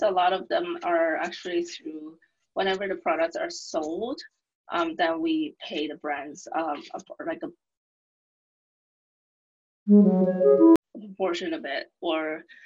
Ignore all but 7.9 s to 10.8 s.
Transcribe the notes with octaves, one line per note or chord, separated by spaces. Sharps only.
G#3
F#3
C#5
G#4
E4